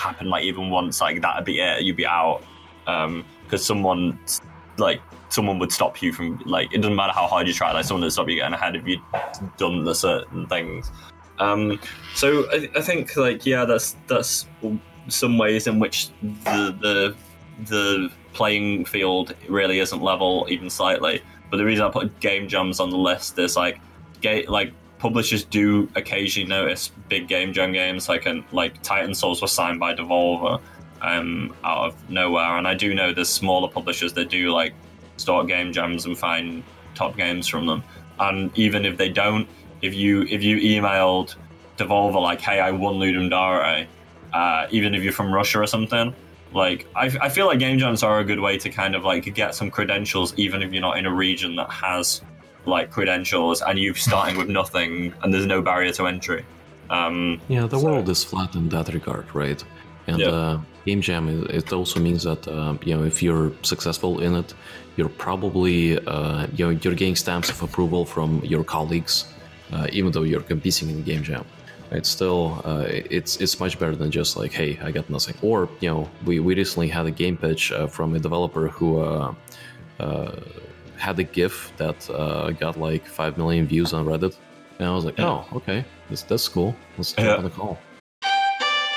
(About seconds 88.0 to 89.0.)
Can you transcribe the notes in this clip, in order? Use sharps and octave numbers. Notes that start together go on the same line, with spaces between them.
G5
D5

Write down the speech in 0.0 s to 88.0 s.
happened like even once, like that'd be it. You'd be out because someone like someone would stop you from like it doesn't matter how hard you try. Like someone would stop you getting ahead if you'd done the certain things. Um, so I, I think like yeah, that's that's some ways in which the the the playing field really isn't level even slightly. But the reason I put game jams on the list is like ga- like publishers do occasionally notice big game jam games like and like Titan Souls was signed by Devolver um, out of nowhere, and I do know there's smaller publishers that do like start game jams and find top games from them. And even if they don't, if you if you emailed Devolver like, "Hey, I won Ludum Dare," uh, even if you're from Russia or something, like I, I feel like game jams are a good way to kind of like get some credentials, even if you're not in a region that has like credentials and you're starting with nothing and there's no barrier to entry. Um, Yeah, the So- world is flat in that regard, right? And Yeah. uh, game jam, it it also means that uh, you know if you're successful in it, you're probably uh, you know you're getting stamps of approval from your colleagues, uh, even though you're competing in game jam. It's still uh, it's it's much better than just like hey I got nothing. Or you know we, we recently had a game pitch uh, from a developer who. Uh, uh, had a GIF that uh, got like five million views on Reddit, and I was like, Yeah. "Oh, okay, that's that's cool. Let's jump Yeah. on the call."